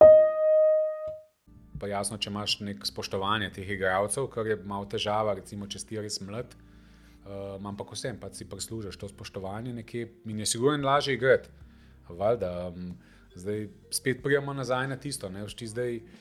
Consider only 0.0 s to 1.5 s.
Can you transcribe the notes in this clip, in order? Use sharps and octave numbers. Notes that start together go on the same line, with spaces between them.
D#5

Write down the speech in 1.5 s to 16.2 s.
pa jasno, če imaš nek spoštovanje teh igralcev, kar je malo težava, recimo, če si res mlad. Um, ampak vsem pa si prislužiš to spoštovanje nekje in je sigurno lažje igrati. Valjda, um, zdaj spet prijemo nazaj na tisto. Ne? Ti zdaj